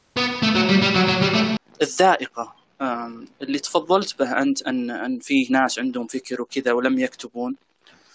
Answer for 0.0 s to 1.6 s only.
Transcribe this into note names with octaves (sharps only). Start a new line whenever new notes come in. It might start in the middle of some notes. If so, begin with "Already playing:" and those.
B3
A3
F#3
G3
G3
F#3
F#3
G3
A3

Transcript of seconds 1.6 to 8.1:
الذائقة اللي تفضلت به أنت أن أن في ناس عندهم فكر وكذا ولم يكتبون